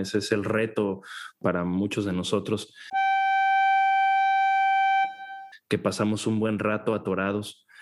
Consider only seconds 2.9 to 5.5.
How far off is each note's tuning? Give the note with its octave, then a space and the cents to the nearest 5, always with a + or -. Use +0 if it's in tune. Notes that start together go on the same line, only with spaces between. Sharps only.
G5 -15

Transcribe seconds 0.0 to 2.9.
Ese es el reto para muchos de nosotros